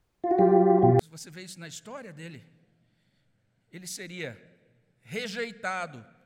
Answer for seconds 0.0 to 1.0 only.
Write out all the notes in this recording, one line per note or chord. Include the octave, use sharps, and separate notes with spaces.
F4
F#4
F#3 F4 G4
F#4
B2 F4 G4